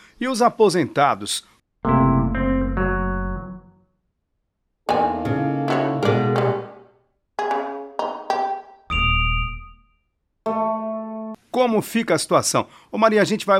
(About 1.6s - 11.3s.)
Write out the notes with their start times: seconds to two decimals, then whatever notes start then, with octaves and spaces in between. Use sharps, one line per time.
1.85 F#1 C3 A3 A#3 E4
2.35 C4
2.77 F#3
4.89 E2 D3 A#3 D#4 A4 G#5
5.25 C#3
5.68 E4 F#4 C#5
6.03 B2 G#3 A#4 D5
6.36 G3 C#4
7.39 G#4
7.51 C#3
7.99 D#4
8.30 G4
8.90 D#1 G#3 D#6 D7 F7
10.46 A3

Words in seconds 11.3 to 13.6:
Como fica a situação. Ô Maria, a gente vai.